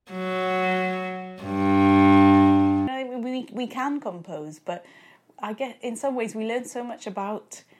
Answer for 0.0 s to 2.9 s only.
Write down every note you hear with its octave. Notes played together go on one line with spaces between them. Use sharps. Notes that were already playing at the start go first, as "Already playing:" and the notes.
F#3
G2